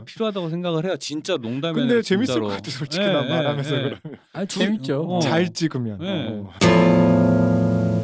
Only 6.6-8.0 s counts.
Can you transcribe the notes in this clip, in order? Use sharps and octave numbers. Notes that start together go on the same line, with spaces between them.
E2 A2 F3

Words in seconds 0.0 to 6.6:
필요하다고 생각을 해요. 진짜 농담이 근데 재밌을 진짜로. 것 같아 솔직히 예, 나 예, 말하면서 예. 그러면 아 재밌죠. 어. 잘 찍으면 네. 어.